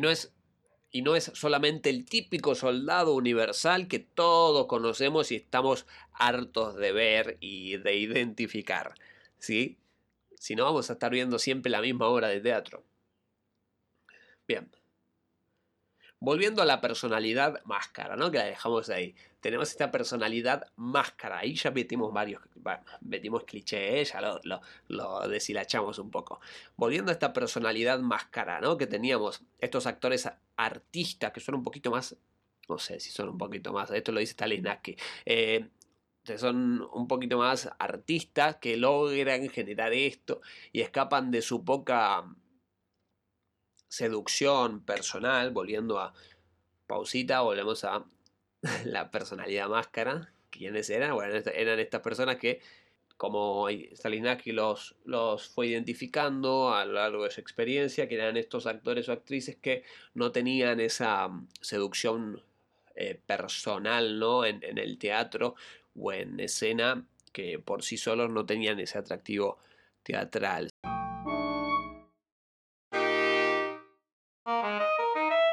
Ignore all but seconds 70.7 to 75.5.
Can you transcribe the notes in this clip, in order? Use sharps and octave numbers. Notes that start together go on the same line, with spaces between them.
B1 F3 A3 G5 C#6 D#6
D4 D#4 G#4 E5 C#6
A#2 D#4 G4
A#3
G#3
D#5
A#4
D#4
E5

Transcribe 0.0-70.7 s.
no es y no es solamente el típico soldado universal que todos conocemos y estamos hartos de ver y de identificar, ¿sí? Si no vamos a estar viendo siempre la misma obra de teatro. Bien. Volviendo a la personalidad máscara, ¿no? Que la dejamos ahí. Tenemos esta personalidad máscara. Ahí ya metimos varios, metimos clichés, ya lo, deshilachamos un poco. Volviendo a esta personalidad máscara, ¿no? Que teníamos estos actores artistas que son un poquito más, no sé si son un poquito más, esto lo dice Stalinaki, eh, son un poquito más artistas que logran generar esto y escapan de su poca seducción personal, volviendo a pausita, volvemos a la personalidad máscara. ¿Quiénes eran? Bueno, eran estas personas que, como Stalinaki los, los fue identificando a lo largo de su experiencia, que eran estos actores o actrices que no tenían esa mm, seducción eh, personal ¿no? En, en, el teatro o en escena, que por sí solos no tenían ese atractivo teatral,